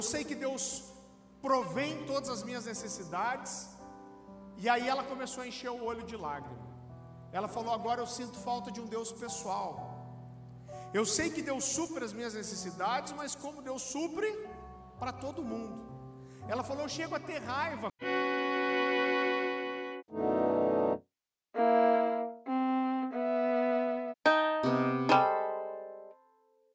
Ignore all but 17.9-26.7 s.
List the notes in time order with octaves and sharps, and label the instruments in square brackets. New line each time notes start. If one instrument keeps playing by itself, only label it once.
[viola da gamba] C#4 F#4 B4
[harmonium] F#2 B2 D3 E3 A3 D#4
[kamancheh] A#3 E4
C4
B3 E5
[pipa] D#4 [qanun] G5 A5
[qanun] C3 B3
[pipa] G3 G#3 [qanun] A4 C5 B5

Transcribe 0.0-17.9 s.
sei que Deus provém todas as minhas necessidades. E aí ela começou a encher o olho de lágrimas. Ela falou: Agora eu sinto falta de um Deus pessoal. Eu sei que Deus supre as minhas necessidades, mas como Deus supre para todo mundo. Ela falou: Eu chego a ter raiva